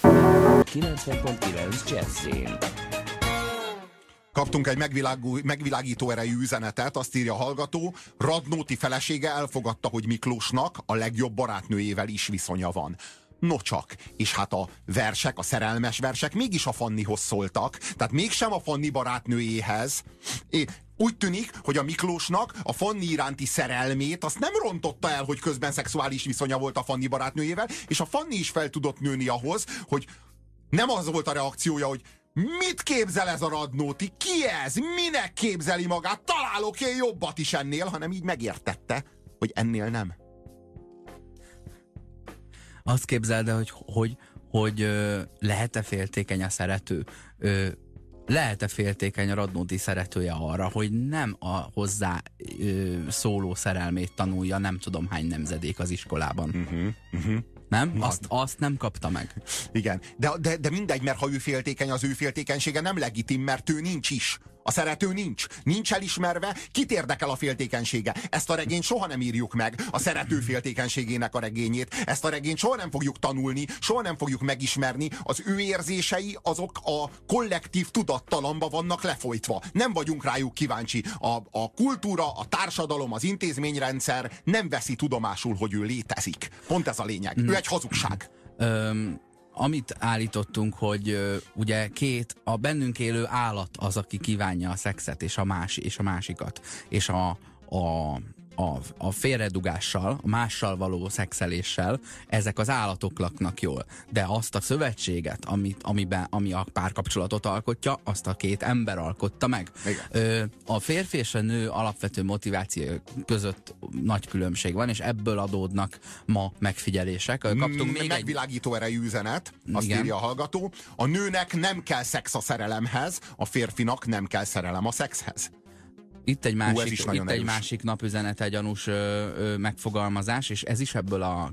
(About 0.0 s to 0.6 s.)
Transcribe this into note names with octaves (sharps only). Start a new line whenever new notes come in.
F#1 E2 B2 E4
F#4
B2 G#4